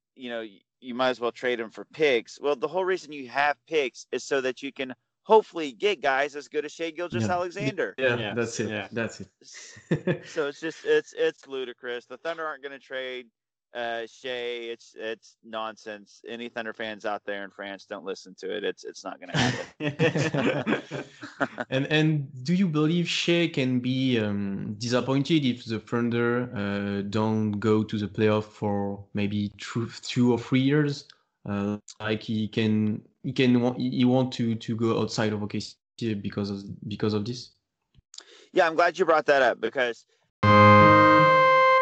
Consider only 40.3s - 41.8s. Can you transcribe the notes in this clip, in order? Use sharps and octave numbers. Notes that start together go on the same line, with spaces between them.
G#2 C5
D#3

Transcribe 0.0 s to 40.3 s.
you know, you might as well trade him for picks. Well, the whole reason you have picks is so that you can hopefully get guys as good as Shai Gilgeous Alexander. Yeah, yeah, that's it. Yeah. That's it. so it's just it's it's ludicrous. The Thunder aren't going to trade uh, Shai. It's it's nonsense. Any Thunder fans out there in France don't listen to it. It's it's not going to happen. and and do you believe Shai can be um, disappointed if the Thunder uh, don't go to the playoff for maybe two, two or three years? Uh, like he can he can want he want to to go outside of OKC because of because of this. Yeah, I'm glad you brought that up because